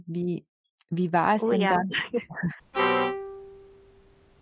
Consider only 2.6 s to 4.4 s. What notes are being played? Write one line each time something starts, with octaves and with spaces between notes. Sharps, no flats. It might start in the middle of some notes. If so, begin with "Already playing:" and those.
B2 F#3 C4 G4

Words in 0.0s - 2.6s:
Wie wie war es Oh denn ja. dann